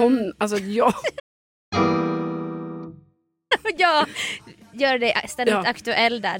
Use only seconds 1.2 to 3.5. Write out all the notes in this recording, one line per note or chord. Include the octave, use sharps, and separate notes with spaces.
E2 G3 A#3 G#4 G#5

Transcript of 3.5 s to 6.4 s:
ja, gör dig ständigt Ja. aktuell där.